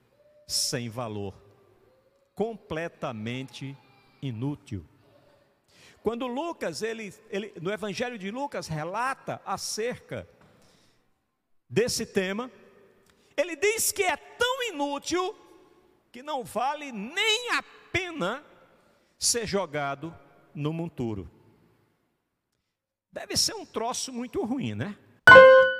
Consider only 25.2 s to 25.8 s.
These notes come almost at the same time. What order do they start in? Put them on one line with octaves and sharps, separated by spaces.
F#6 C6 C5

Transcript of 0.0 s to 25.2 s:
sem valor, completamente inútil. Quando Lucas, ele, ele, no Evangelho de Lucas, relata acerca desse tema, ele diz que é tão inútil que não vale nem a pena ser jogado no monturo. Deve ser um troço muito ruim, né?